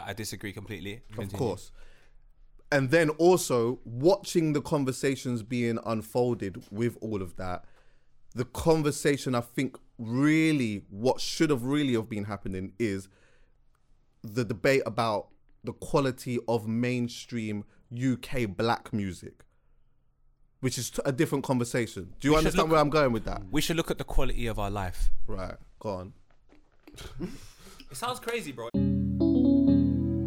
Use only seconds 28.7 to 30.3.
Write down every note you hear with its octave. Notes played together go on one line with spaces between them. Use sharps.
E2 B2 G3 C#4
C#4 E4
B3
C#4
E2 B2 G3 C#4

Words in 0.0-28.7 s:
I disagree completely. of course. And then also watching the conversations being unfolded with all of that, the conversation I think really what should have really have been happening is the debate about the quality of mainstream UK black music, which is t- a different conversation. Do you We understand look- where I'm going with that? We should look at the quality of our life. Right, go on. It sounds crazy, bro.